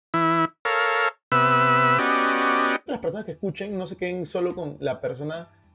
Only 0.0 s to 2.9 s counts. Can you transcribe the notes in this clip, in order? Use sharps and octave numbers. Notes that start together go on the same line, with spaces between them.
E3 E4
A4 A#4 C#5 F5
C3 B3 B4 E5 E6
B3 C#4 F#4 G4 D5 D#5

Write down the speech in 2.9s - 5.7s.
que las personas que escuchen no se queden solo con la persona